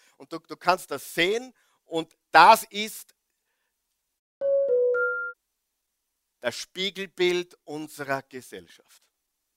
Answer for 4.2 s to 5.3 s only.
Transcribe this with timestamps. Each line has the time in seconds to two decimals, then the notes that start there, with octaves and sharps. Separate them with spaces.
4.41 C#5
4.68 B4
4.94 F6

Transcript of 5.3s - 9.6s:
das Spiegelbild unserer Gesellschaft.